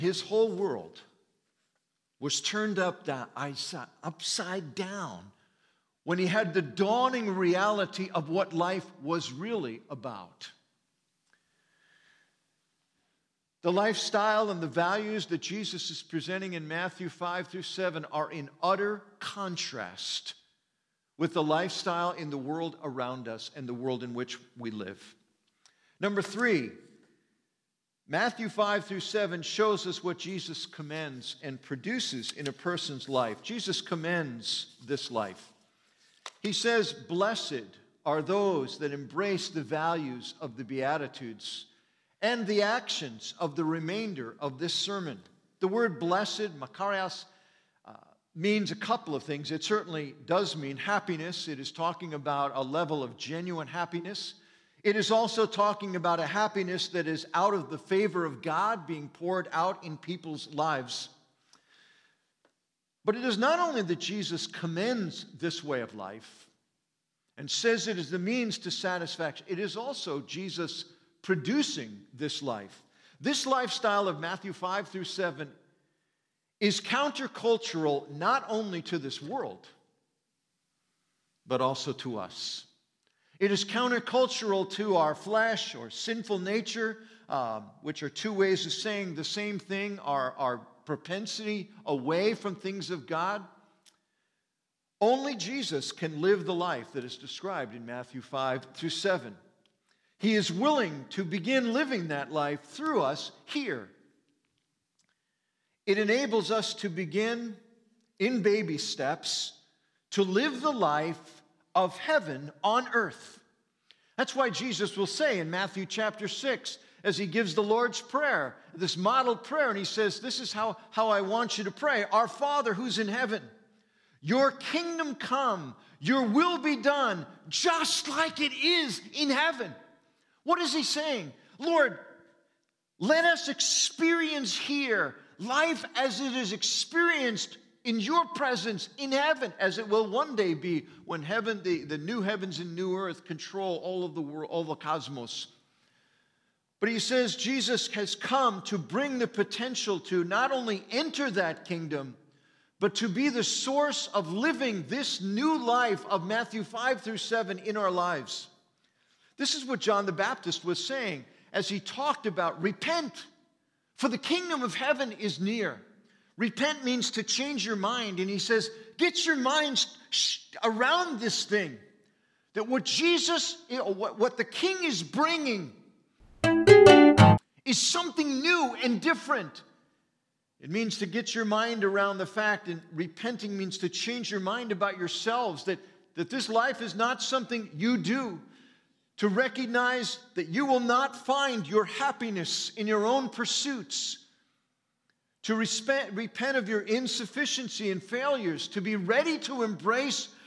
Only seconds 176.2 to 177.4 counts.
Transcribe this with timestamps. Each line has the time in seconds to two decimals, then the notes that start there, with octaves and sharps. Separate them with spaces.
176.44 E4
176.67 G4 G#4
176.86 D4 F#4
177.18 G#2 D#3 F3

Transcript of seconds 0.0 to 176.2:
his whole world was turned up upside down when he had the dawning reality of what life was really about. The lifestyle and the values that Jesus is presenting in Matthew 5 through 7 are in utter contrast with the lifestyle in the world around us and the world in which we live. Number three, Matthew 5 through 7 shows us what Jesus commends and produces in a person's life. Jesus commends this life. He says, Blessed are those that embrace the values of the Beatitudes and the actions of the remainder of this sermon. The word blessed, makarios, means a couple of things. It certainly does mean happiness. It is talking about a level of genuine happiness. It is also talking about a happiness that is out of the favor of God being poured out in people's lives. But it is not only that Jesus commends this way of life and says it is the means to satisfaction, it is also Jesus producing this life. This lifestyle of Matthew 5 through 7 is countercultural not only to this world, but also to us. It is countercultural to our flesh or sinful nature, um, which are two ways of saying the same thing, our, our propensity away from things of God. Only Jesus can live the life that is described in Matthew 5 through 7. He is willing to begin living that life through us here. It enables us to begin in baby steps to live the life of heaven on earth. That's why Jesus will say in Matthew chapter 6, as he gives the Lord's Prayer, this model prayer, and he says, This is how, how I want you to pray Our Father who's in heaven, your kingdom come, your will be done, just like it is in heaven. What is he saying? Lord, let us experience here life as it is experienced in your presence in heaven, as it will one day be when heaven, the, the new heavens and new earth control all of the world, all the cosmos. But he says Jesus has come to bring the potential to not only enter that kingdom, but to be the source of living this new life of Matthew 5 through 7 in our lives. This is what John the Baptist was saying as he talked about repent, for the kingdom of heaven is near. Repent means to change your mind. And he says, get your mind around this thing. That what Jesus, what the king is bringing